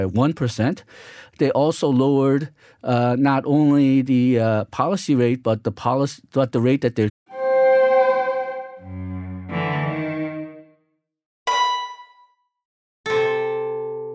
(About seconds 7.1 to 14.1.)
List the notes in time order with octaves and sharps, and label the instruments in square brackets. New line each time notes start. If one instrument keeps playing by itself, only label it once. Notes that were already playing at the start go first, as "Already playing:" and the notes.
[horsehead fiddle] C5 G5
[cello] F#2
D3 E3
D#3
[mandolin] B5
[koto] C3 A4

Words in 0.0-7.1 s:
1%. They also lowered uh, not only the uh, policy rate, but the policy, but the rate that they're